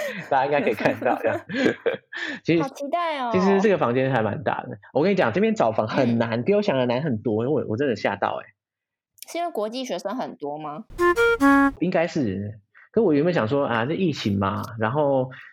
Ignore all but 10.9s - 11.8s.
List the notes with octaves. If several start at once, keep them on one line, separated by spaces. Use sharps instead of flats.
F4
A#4
C#4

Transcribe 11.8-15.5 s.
应该是，可我原本想说啊，这疫情嘛，然后，